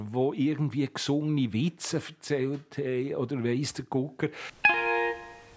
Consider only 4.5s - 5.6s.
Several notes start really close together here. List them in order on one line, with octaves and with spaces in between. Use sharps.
G#5 F4 A#4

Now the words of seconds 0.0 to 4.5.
wo irgendwie gesungene Witze erzählt haben oder weiss der Gucker,